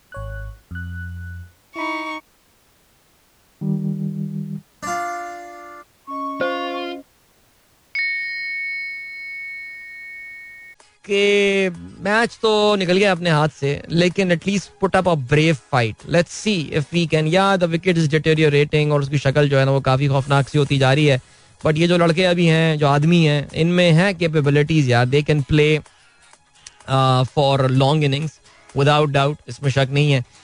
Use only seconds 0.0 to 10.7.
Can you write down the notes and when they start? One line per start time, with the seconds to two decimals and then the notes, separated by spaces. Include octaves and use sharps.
0.12 G#1 C#5 F#6
0.71 F2 F#6
1.76 D#4 E4 B5 C#6
3.61 D#3 G3
4.83 D4 F4
6.08 C#4 D#5 C#6
6.41 F4 C5
7.95 A#6 C#7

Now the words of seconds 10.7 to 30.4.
कि match तो निकल गया अपने हाथ से, लेकिन at least put up a brave fight let's see if we can या the wicket is deteriorating और उसकी शक्ल जो है ना वो काफ़ी खौफनाक सी होती जा रही है. बट ये जो लड़के अभी हैं, जो आदमी हैं, इनमें है कैपेबिलिटीज यार. They can play for long innings without doubt इसमें शक नहीं है.